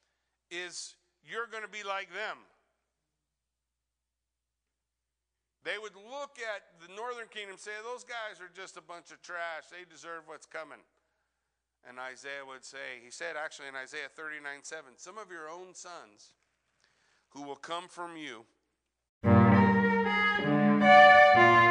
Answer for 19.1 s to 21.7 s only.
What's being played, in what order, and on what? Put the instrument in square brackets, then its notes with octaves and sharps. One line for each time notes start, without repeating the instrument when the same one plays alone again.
[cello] G2 A#2
A#4
G#4
D3 G#3
D5 F#5
A#2 F4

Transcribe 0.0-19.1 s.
is you're going to be like them. They would look at the northern kingdom say, Those guys are just a bunch of trash. They deserve what's coming. And Isaiah would say, He said actually in Isaiah 39 7, Some of your own sons who will come from you,